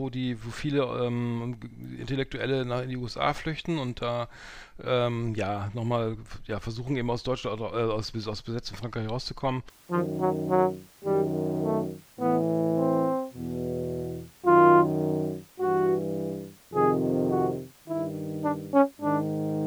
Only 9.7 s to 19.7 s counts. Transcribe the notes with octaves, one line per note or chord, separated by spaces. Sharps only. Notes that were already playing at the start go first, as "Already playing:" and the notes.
F#2 D#3 F3
F#3
F#3
F#2 D#3 G3
A3
A2 E3 B3
C4
E2 B2
F#2 D#3 F4
G2 E3 F#4
F2 C3 D#3 G#4
F#4
G2 D#3 E4
D4
C#4
G#2 D#3 D4